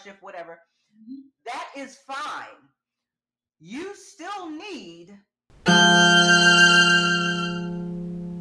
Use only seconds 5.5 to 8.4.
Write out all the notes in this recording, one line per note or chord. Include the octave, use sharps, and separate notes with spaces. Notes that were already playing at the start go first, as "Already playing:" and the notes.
G#2 F3 F6 G6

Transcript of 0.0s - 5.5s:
shift, whatever, mm-hmm. that is fine. You still need